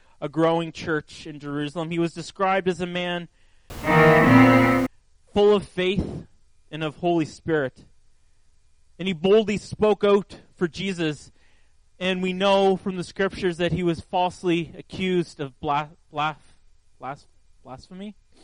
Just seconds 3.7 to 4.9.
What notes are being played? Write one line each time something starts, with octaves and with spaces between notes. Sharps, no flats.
D#3 E3 A#3
A#2 B3 C4